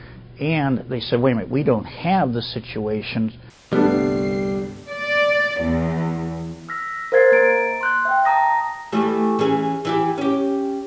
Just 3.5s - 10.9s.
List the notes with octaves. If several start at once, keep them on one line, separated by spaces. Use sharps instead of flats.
G1 C2 G3 A3 B3 D4 C7
D5
E2
E6 F6 A#6 B6
A#4 C5 F5 G#6 A6 C7
A#3 A#5 A6 D7
C6 F#6 G6
E5 G5
A5 A#5 D#6 A#6
E3 G3 A3
E3 C#4 G#4
E3 E4 G4
C#4 G4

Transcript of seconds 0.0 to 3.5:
And they said, wait a minute, we don't have the situation